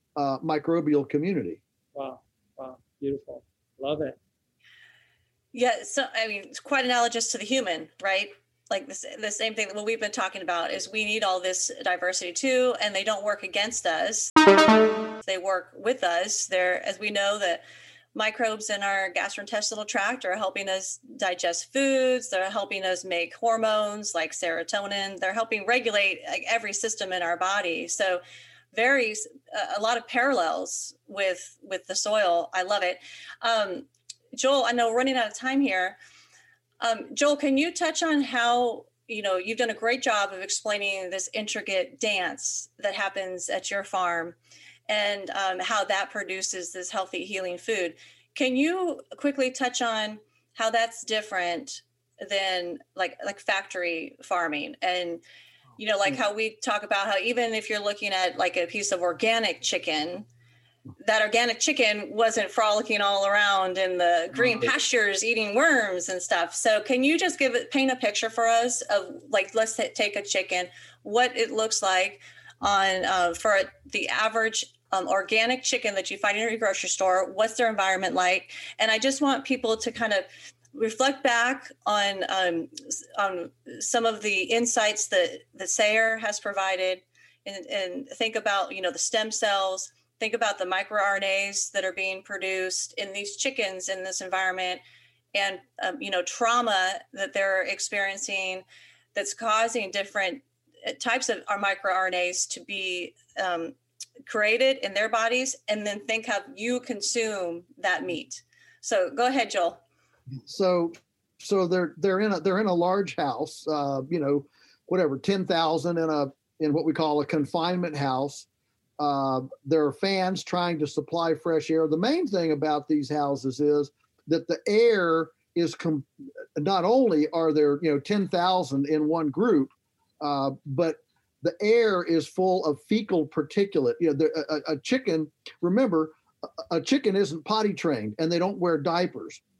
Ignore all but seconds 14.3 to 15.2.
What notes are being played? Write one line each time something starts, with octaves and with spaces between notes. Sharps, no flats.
D#4
G3
D#4
A3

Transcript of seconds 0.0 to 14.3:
uh, microbial community. Wow, wow, beautiful, love it. Yeah, so I mean, it's quite analogous to the human, right? like this, the same thing that what we've been talking about is we need all this diversity too and they don't work against us.